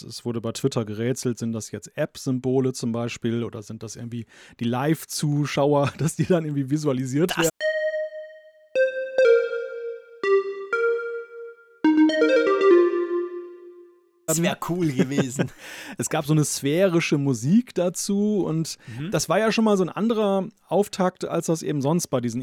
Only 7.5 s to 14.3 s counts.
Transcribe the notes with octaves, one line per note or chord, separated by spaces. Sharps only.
D#5
C5
C5
A#4
G4
A#4
D#4
D#4
D#5
A#4
C5
A#4
G4
G4
F4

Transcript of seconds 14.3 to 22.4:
Das wäre cool gewesen. es gab so eine sphärische Musik dazu und mhm. das war ja schon mal so ein anderer Auftakt, als das eben sonst bei diesen